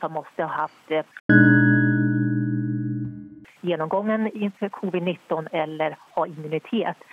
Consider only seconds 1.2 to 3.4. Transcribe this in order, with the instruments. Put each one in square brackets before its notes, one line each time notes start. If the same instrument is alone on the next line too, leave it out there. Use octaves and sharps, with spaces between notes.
[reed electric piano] B2 G#3 D4 D#4 F#6 G#6